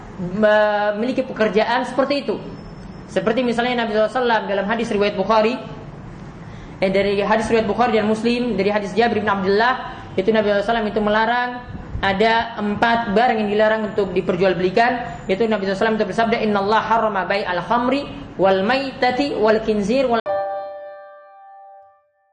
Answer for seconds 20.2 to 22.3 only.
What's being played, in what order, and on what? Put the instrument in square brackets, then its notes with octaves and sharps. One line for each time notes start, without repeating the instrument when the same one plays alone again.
[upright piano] D5 G5